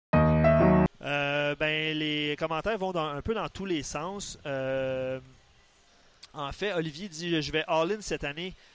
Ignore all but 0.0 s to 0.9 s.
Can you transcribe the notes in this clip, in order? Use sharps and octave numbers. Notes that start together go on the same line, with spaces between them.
D#2 D#5
E5
D#3 F#3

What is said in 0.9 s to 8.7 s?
Euh, ben, les commentaires vont un peu dans tous les sens. Euh, en fait, Olivier dit Je vais all-in cette année.